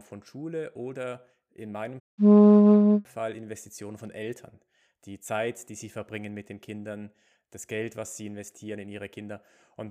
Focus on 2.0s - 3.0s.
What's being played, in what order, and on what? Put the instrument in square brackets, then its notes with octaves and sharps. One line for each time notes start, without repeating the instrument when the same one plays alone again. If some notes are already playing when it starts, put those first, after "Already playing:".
[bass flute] G#3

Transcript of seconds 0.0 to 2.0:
von Schule oder in meinem